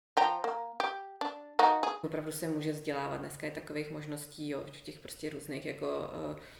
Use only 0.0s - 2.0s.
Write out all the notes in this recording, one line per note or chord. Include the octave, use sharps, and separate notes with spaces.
F3 G5 A#5
A#3
G4
D4
A#3 D#4 F#4
G#4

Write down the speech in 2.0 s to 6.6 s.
opravdu se může vzdělávat. Dneska je takových možností, jo, v těch prostě různých jako uh,